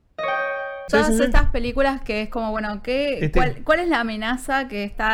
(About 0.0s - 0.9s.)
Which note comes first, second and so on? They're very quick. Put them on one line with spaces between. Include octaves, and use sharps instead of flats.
D#5 C#5 G5